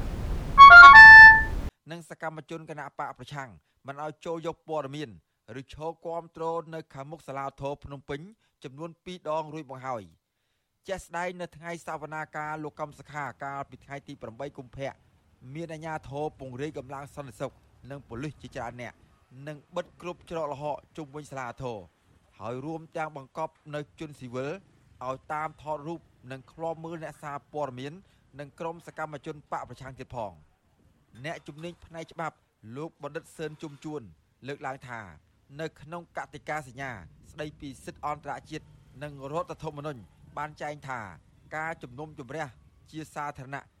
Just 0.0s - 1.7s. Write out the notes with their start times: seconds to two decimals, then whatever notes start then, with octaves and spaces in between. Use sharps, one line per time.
0.59 C#6
0.71 F5
0.82 C#6
0.94 A5